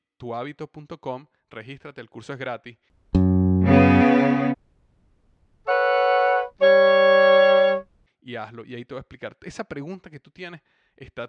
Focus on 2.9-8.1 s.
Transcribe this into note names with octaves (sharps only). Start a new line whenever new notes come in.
F#2
C#3 B3
A4 B4 C#5 F#5
G3 C#5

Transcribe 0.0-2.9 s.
tuhabito.com, regístrate, el curso es gratis